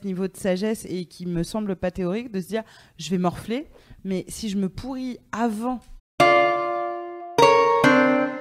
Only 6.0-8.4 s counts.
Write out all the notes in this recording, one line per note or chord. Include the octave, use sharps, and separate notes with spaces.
F4 D5
A#4 C#5
C4 D4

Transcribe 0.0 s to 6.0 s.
niveau de sagesse et qui me semble pas théorique, de se dire, je vais morfler, mais si je me pourris avant,